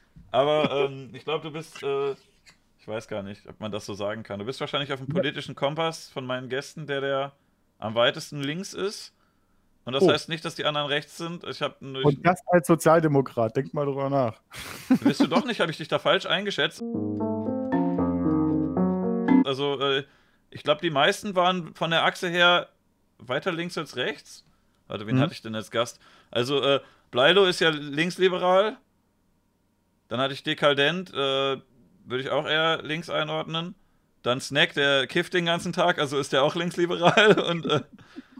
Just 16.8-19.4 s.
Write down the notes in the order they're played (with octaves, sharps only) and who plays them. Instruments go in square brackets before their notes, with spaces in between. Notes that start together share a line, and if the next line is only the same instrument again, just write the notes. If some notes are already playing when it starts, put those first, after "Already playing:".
Already playing: [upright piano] A#3
G#2
A3
C4
[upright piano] F3 [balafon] C#4
[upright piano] F2
D#3
F2
F#3
A#3
[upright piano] F#3 [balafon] C4 D4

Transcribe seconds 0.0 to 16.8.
Aber ähm, ich glaube, du bist, äh, ich weiß gar nicht, ob man das so sagen kann. Du bist wahrscheinlich auf dem politischen Kompass von meinen Gästen, der der am weitesten links ist. Und das oh. heißt nicht, dass die anderen rechts sind. Ich hab, ich, Und das als Sozialdemokrat, denk mal drüber nach. Bist du doch nicht, habe ich dich da falsch eingeschätzt.